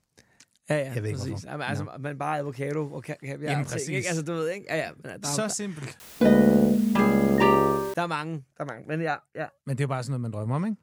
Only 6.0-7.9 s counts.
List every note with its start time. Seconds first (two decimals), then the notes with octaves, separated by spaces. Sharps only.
6.21 D2 G#3 A#3 B4 D#5
6.95 C#2 G3 G#4
7.40 G4 D5 A#5